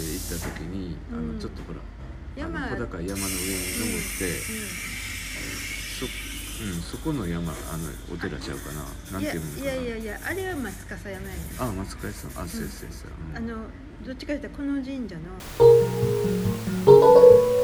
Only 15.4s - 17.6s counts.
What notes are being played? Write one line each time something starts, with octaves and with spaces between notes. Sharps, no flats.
B2 G#4 A#4
F#3
A#2
F#3
A2
F#3
C#3 G#4 A#4
A4 B4
F#3
B4 C#5
A2